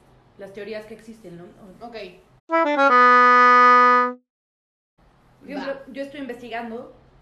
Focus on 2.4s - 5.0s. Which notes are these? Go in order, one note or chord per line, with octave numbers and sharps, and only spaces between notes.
E4
D4
C#4
B3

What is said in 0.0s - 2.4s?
las teorías que existen, ¿no? Ok.